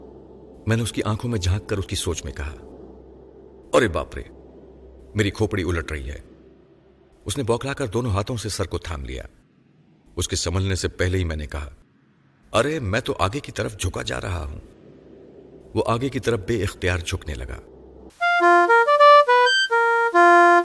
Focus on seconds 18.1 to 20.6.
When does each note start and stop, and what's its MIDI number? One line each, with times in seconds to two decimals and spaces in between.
18.21 18.39 77
18.41 18.65 65
18.69 18.82 70
18.87 18.95 74
18.99 19.20 74
19.28 19.45 71
19.46 19.65 91
19.71 20.07 70
20.14 20.58 65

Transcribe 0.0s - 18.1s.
میں نے اس کی آنکھوں میں جھانک کر اس کی سوچ میں کہا، ارے باپ رے، میری کھوپڑی الٹ رہی ہے۔ اس نے بوکلا کر دونوں ہاتھوں سے سر کو تھام لیا۔ اس کے سمجھنے سے پہلے ہی میں نے کہا، ارے، میں تو آگے کی طرف جھکا جا رہا ہوں۔ وہ آگے کی طرف بے اختیار جھکنے لگا۔